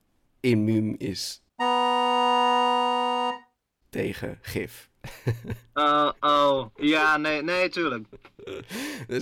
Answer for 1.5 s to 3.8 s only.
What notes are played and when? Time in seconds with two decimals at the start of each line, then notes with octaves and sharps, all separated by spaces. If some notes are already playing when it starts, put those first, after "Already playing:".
1.60 B3 A#5